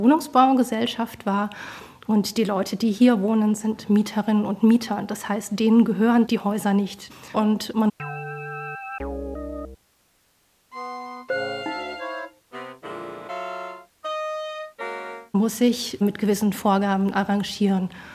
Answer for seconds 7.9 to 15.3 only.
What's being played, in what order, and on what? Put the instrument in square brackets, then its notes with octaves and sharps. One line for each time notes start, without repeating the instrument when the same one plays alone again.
[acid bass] D3 [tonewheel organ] G5 E6
[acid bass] C2 [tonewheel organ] C#4 G#4
[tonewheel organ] D4 D#5
[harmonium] B3 [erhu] C6
[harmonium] A2 C#3 [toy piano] C5 [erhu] F5
[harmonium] D2 E5 [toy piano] D#4
[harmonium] E4 C5 C#5
[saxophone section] C3 B3
E2 A#2 D3 F3 G#3 E4
F#3 F4 A4 E5 F5
D#5
G#3 A#3 C#4 F#4 A#4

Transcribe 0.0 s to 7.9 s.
Wohnungsbaugesellschaft war. Und die Leute, die hier wohnen, sind Mieterinnen und Mieter. Das heißt, denen gehören die Häuser nicht. Und man